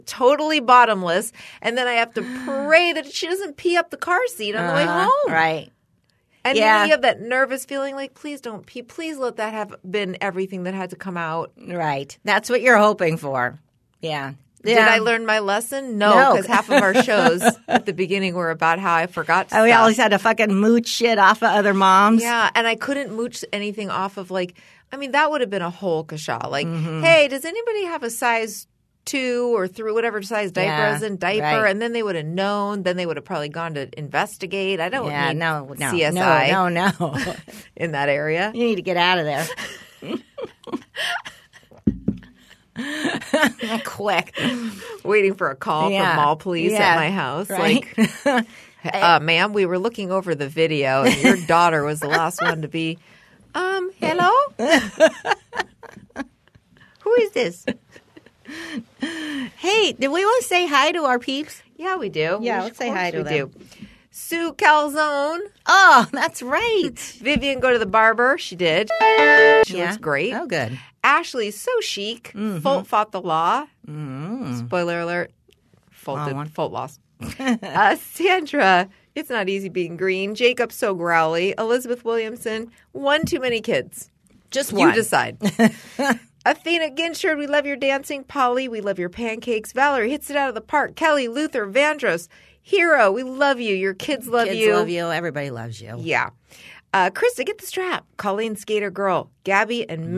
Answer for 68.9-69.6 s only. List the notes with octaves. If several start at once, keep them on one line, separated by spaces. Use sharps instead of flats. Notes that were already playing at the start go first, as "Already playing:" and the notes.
Already playing: E5
A4
D4
A4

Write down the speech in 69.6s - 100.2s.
She Yeah. looks great. Oh, good. Ashley so chic. Folt fought the law. Spoiler alert. Folt, did, one. Folt lost. uh, Sandra. It's not easy being green. Jacob so growly. Elizabeth Williamson. One too many kids. Just You decide. Athena Ginshard, we love your dancing. Polly, we love your pancakes. Valerie hits it out of the park. Kelly, Luther, Vandross, Hero, we love you. Your kids love Kids you. love you. Everybody loves you. Yeah. Uh, Krista, get the strap. Colleen, Skater Girl. Gabby and Mm-hmm.